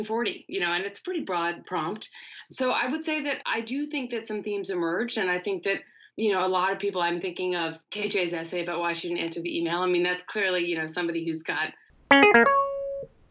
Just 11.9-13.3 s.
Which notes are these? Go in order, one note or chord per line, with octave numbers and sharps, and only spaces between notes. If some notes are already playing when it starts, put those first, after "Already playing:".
C#4
G#4
A#3
C#5